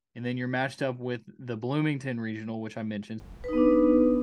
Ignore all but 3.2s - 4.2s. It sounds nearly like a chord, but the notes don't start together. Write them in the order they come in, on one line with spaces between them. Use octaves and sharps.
B4 D#4 B3 D4